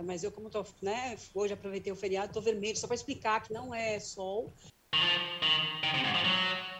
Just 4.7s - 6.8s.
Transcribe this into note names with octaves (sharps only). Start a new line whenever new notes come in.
D#3
F3
D#3
D#3
C3
G#2
F3
F#3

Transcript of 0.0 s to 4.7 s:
Mas eu, como tô, né, hoje aproveitei o feriado, estou vermelho, só para explicar que não é sol,